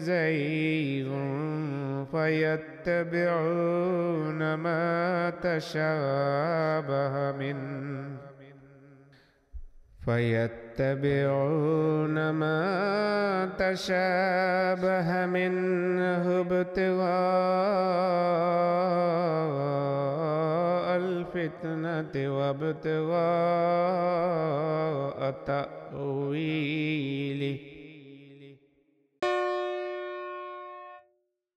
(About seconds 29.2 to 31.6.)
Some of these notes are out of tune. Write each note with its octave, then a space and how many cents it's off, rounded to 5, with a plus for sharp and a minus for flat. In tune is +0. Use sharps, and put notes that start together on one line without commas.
F#4 -45 D5 +20